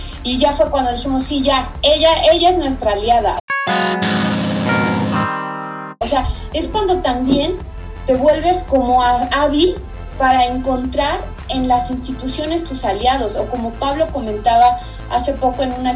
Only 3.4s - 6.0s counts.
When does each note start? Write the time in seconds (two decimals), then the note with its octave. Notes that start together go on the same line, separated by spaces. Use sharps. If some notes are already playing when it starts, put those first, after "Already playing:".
3.50 C#5
3.67 F#3 G#3 B3 F#4 F5
4.02 F2 G#2
4.66 B2 A#4
5.12 D#3 G3 C4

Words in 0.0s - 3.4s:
Y ya fue cuando dijimos, sí, ya, ella, ella es nuestra aliada.